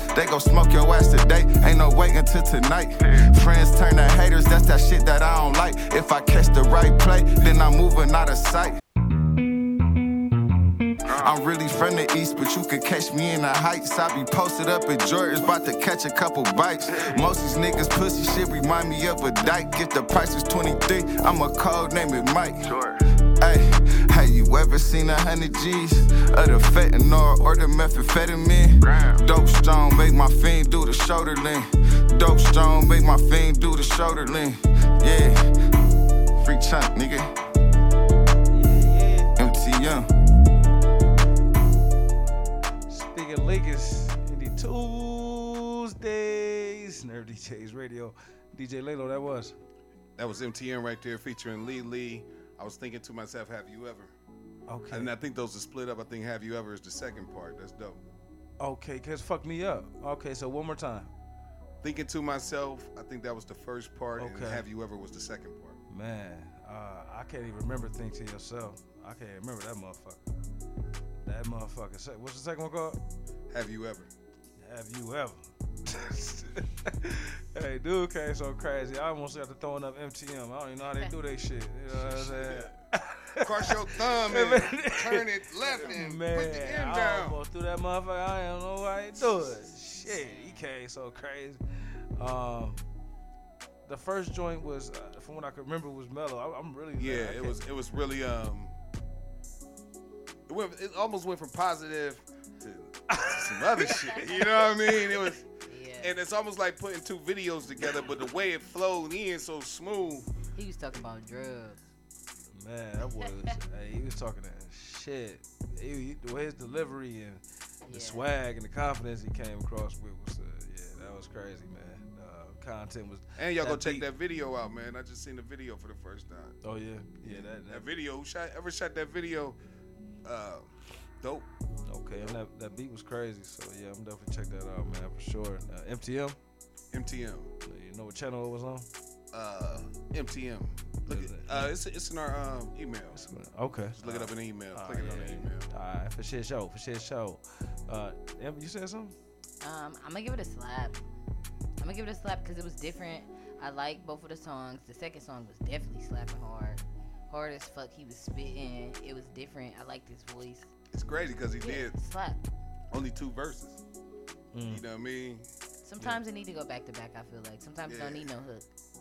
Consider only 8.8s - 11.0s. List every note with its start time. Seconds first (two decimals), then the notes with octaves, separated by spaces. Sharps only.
8.96 A#1
9.10 D#2
9.37 B3
9.79 E2
9.96 B3
10.32 A#2
10.49 F2
10.80 A#3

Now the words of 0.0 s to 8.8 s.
They gon' smoke your ass today, ain't no wait until tonight. Friends turn to haters, that's that shit that I don't like. If I catch the right play, then I'm moving out of sight.